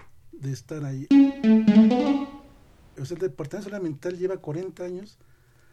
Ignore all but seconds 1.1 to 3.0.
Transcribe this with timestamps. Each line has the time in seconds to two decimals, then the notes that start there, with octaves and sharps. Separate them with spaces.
1.11 C#4
1.44 A3
1.67 G#3
1.75 A3
1.91 B3
1.99 D4
2.06 C#4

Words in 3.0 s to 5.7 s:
O sea, el Departamento Ambiental lleva 40 años